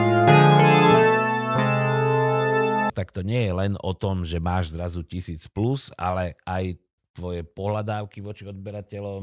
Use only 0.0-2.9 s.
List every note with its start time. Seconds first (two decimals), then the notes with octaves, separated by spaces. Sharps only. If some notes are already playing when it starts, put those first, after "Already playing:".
Already playing: A2 G#3 F4 F5
0.27 D3 F3 G#3 G#4 G#5
0.59 A4 A5
0.91 B2 A3
1.55 C3 G#3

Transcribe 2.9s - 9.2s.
tak to nie je len o tom, že máš zrazu tisíc plus, ale aj tvoje pohľadávky voči odberateľom